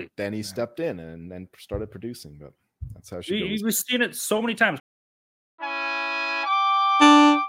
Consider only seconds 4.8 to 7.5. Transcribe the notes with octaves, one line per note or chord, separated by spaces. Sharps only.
C#4 E4 G#5
G5 D6
D4